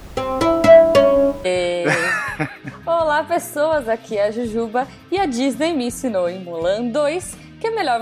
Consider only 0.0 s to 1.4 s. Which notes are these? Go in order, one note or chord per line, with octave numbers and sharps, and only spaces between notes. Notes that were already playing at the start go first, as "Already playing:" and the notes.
C4
E4
E4
C#4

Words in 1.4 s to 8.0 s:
Yeah. Olá, pessoas. Aqui é a Jujuba e a Disney me ensinou em Mulan 2 que é melhor